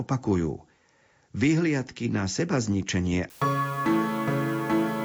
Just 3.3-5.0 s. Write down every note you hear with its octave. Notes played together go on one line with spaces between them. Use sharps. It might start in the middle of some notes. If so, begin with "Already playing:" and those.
C#3 C#6
E3 A3 E4
C#3
E3 A3 E4